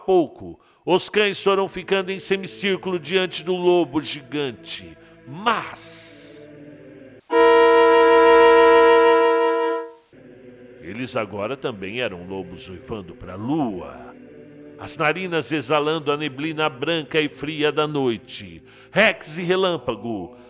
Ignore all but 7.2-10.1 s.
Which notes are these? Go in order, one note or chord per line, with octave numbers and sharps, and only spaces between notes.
E4 A#4